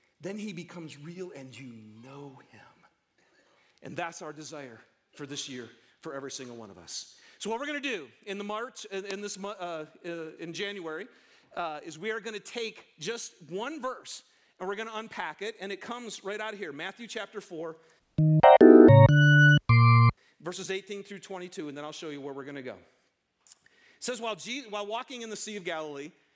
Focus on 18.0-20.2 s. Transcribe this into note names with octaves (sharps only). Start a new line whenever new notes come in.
D#3
C5 D5 E5 F#5 G5 A#5
B3 D#4 E4 F#4 G4 A4
A2 C#3 C#5 A#5
D3 F#6
A#2 C6 D6